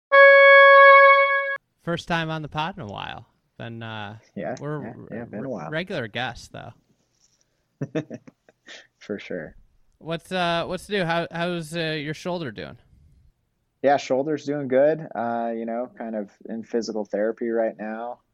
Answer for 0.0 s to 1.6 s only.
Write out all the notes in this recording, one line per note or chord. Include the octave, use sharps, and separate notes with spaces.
C#5